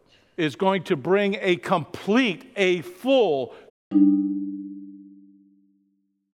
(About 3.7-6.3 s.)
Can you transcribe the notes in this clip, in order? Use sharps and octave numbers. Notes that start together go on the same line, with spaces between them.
G3 D4 D#4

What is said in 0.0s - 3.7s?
is going to bring a complete, a full